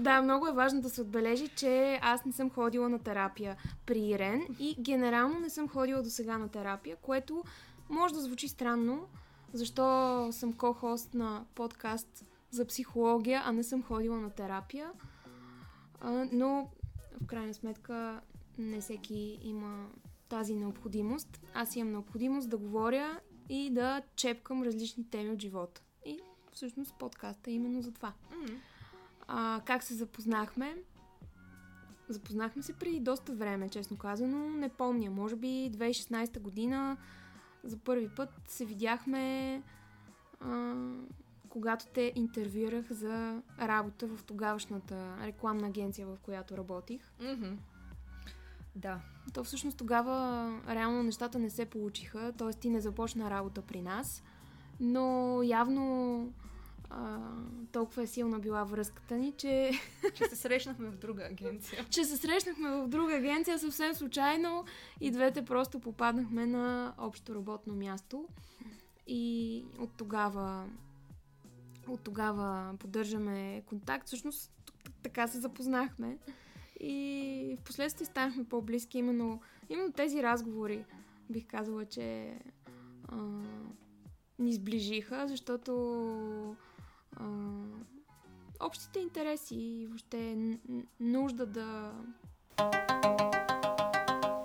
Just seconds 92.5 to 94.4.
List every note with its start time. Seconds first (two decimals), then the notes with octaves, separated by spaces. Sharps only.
92.58 G#3
92.72 G4
92.89 C4
93.03 G#3
93.18 G#3
93.32 G4
93.49 C4
93.63 G#3
93.78 G#3
93.93 G4
94.08 C4
94.23 G#3